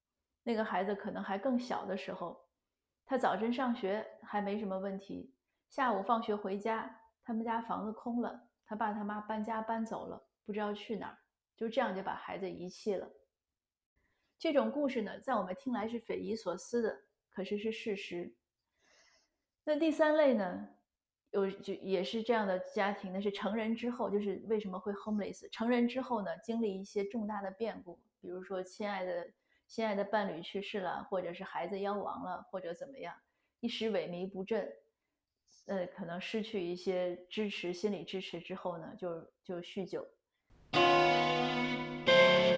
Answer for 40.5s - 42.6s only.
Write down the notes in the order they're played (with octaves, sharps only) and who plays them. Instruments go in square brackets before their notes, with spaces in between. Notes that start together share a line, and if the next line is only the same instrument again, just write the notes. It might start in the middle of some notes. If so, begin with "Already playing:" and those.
[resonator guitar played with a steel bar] D#3 C#4 F4 [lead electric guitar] B3
[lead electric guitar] F#3 A3 [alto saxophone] C5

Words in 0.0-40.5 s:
那个孩子可能还更小的时候，他早晨上学还没什么问题，下午放学回家，他们家房子空了，他爸他妈搬家搬走了，不知道去哪儿，就这样就把孩子遗弃了。这种故事呢，在我们听来是匪夷所思的，可是是事实。那第三类呢？有就也是这样的家庭那，是成人之后，就是为什么会 homeless？成人之后呢，经历一些重大的变故，比如说亲爱的心爱的伴侣去世了，或者是孩子夭亡了，或者怎么样，一时萎靡不振，呃，可能失去一些支持，心理支持之后呢，就就酗酒。